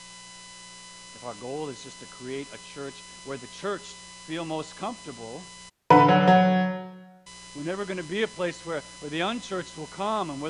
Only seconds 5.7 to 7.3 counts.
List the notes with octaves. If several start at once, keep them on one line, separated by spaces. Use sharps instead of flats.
D3 B4
F#3
F#3